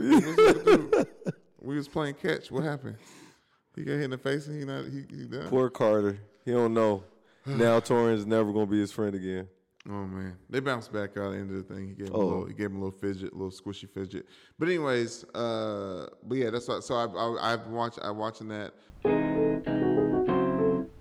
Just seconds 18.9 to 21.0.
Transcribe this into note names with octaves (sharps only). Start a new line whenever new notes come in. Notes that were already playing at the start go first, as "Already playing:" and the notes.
C3 E3 G#3 D#4 G#4
A4
C3 E3 G#3 D#4
F#4
G#4
F#4
C#3 F#3 C4 E4 F#4 C5
A4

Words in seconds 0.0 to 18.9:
Yeah. What's up, dude? We was playing catch. What happened? He got hit in the face and he not he, he done. Poor Carter. He don't know. now Torin's never gonna be his friend again. Oh man, they bounced back out at the end of the thing. He gave him Oh. a little, he gave him a little fidget, a little squishy fidget. But anyways, uh, but yeah, that's what, so I've I, I've watched I'm watching that.